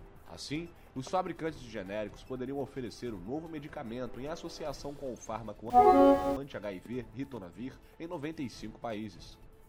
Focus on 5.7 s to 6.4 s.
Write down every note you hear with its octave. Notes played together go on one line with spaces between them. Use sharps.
B3
G#4
F#4
C#4